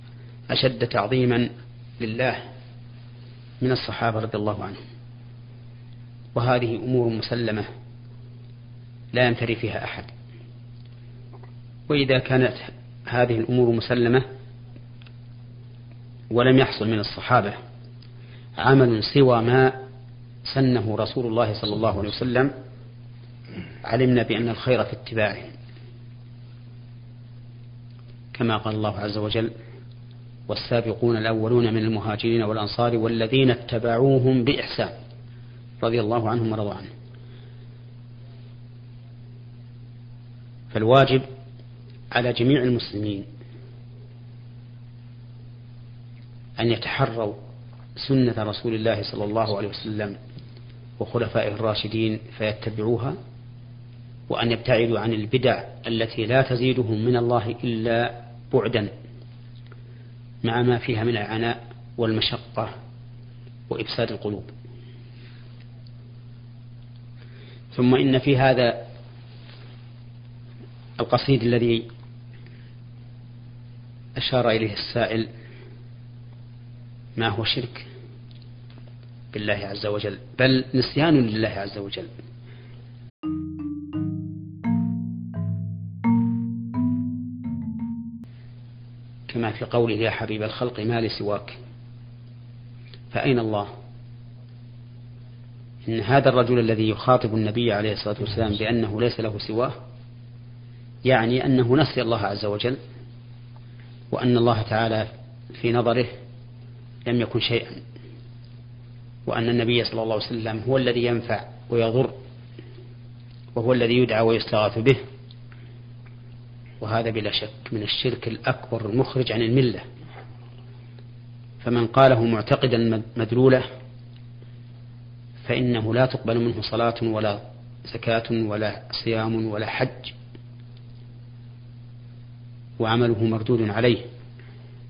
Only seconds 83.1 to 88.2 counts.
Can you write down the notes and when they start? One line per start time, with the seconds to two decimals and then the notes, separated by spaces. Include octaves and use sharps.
83.23 F2 D3 F3 D#4
83.59 D4
83.93 G#2 D#3 F#3 D#4
84.64 A2 F3 A#3
85.34 G#2 E3
86.04 A#2 F#3 A#3
86.74 G#2 E3 B3
87.44 F#2 C#3 E3 A#3
87.62 A3
87.79 A#3